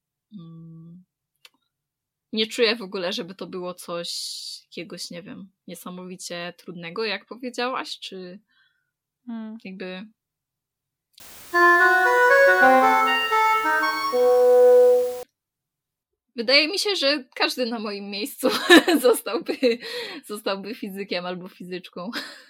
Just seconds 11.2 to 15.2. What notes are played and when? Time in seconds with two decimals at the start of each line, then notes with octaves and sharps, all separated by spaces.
11.54 F4
11.80 F#4
12.05 B4
12.30 C#5
12.48 F#4
12.62 C4
12.82 A4
13.07 A#5
13.31 A4
13.64 D#4
13.82 C#6
14.13 B3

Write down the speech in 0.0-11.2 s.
mm, nie czuję w ogóle, żeby to było coś jakiegoś, nie wiem, niesamowicie trudnego, jak powiedziałaś, czy hmm. jakby